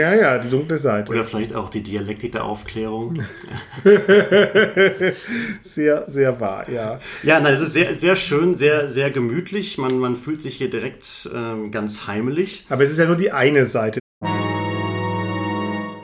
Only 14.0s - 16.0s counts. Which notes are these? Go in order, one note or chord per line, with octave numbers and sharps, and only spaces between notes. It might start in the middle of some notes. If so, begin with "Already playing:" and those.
G#2 E3 F#3 A#5 C#6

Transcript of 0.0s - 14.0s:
Ja, ja, die dunkle Seite. Oder vielleicht auch die Dialektik der Aufklärung. sehr, sehr wahr, ja. Ja, nein, es ist sehr, sehr schön, sehr, sehr gemütlich. Man, man fühlt sich hier direkt ähm, ganz heimelig. Aber es ist ja nur die eine Seite.